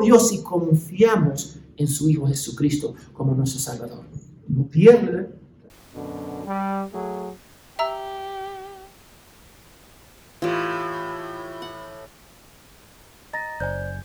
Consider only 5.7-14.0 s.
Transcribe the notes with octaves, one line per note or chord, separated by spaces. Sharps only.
F#2 B2 D3
G3
F#3 A3 G#4
G4 E5 A#5 E6
A2 E3 F4 G4
F#5
D#5 A#5 A6 A#6
F#1 C5 D5 G#5 G6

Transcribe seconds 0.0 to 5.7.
Dios si confiamos en su Hijo Jesucristo como nuestro Salvador. No pierde